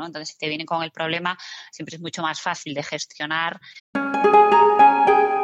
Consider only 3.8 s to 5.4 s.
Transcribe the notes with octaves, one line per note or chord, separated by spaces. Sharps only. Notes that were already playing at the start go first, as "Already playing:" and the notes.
C#4
G#5
G#4
G#5
G#4 A#5
C#4 G#5
G#4 G5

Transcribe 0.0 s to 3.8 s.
Entonces, si te vienen con el problema, siempre es mucho más fácil de gestionar